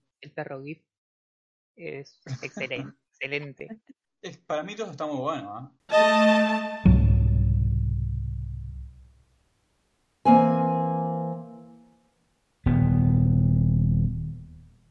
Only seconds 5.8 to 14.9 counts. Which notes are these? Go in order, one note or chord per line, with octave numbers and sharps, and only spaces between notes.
A3 D#5 A5
C2 G#2 B2 F#3
E3 A#3 C4 G#5
D#1 B3